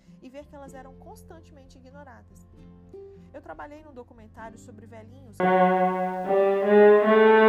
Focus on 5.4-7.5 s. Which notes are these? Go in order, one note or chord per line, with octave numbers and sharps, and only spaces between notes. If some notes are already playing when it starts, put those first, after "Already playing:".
Already playing: F#3
G3
G#3
A3